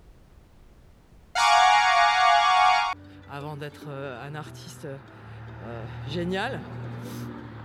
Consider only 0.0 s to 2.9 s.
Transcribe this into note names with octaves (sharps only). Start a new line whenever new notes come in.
F5 F#5 G#5 A#5 C#6 D6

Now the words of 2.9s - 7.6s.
avant d'être euh, un artiste euh, génial.